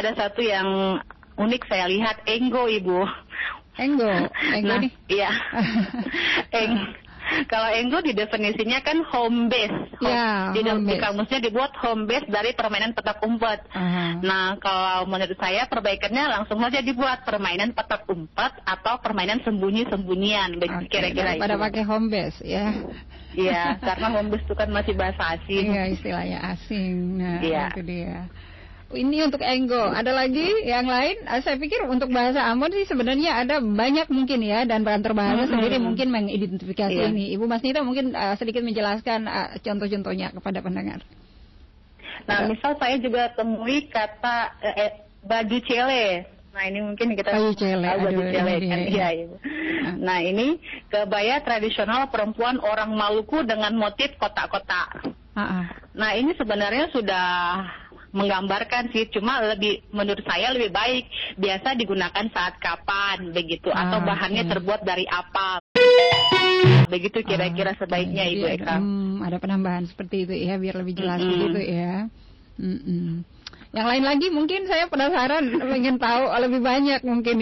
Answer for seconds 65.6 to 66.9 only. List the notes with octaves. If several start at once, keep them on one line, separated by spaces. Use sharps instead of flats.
B4
F5
B5
F#4
C2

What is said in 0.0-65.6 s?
ada satu yang unik saya lihat Enggo Ibu. Enggo, Enggo nah, nih. Iya. Eng Kalau enggo di definisinya kan home base. Ya, di, home di base. kamusnya dibuat home base dari permainan petak umpet. Aha. Nah, kalau menurut saya perbaikannya langsung saja dibuat permainan petak umpet atau permainan sembunyi-sembunyian. Oke, Kira-kira itu. pakai home base ya. Iya, karena home base itu kan masih bahasa asing. Iya istilahnya asing. Nah, Iya. itu dia. Ini untuk Enggo. Ada lagi yang lain? Ah, Saya pikir untuk bahasa Ambon sih sebenarnya ada banyak mungkin ya dan kantor bahasa Mhm. sendiri mungkin mengidentifikasi Iya. ini. Ibu Mas Nita mungkin ah, sedikit menjelaskan ah, contoh-contohnya kepada pendengar. Nah, misal saya juga temui kata eh, eh, baju cele. Nah, ini mungkin kita Baju cele, tahu baju aduh, cele kan. dia. Iya, Ibu. Nah, ini kebaya tradisional perempuan orang Maluku dengan motif kotak-kotak. Ah, ah. Nah, ini sebenarnya sudah menggambarkan sih, cuma lebih menurut saya lebih baik biasa digunakan saat kapan begitu atau Ah, bahannya oke. terbuat dari apa